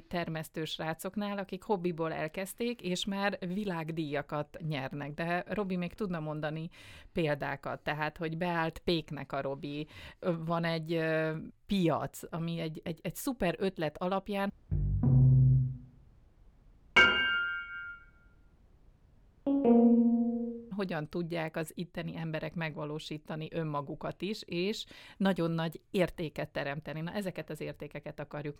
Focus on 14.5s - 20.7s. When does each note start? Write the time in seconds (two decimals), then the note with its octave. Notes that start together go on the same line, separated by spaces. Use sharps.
14.71 G1
15.03 A1 C3 B3
16.96 F6 G6 C#7 F7
19.47 C#4
19.65 A#3 B3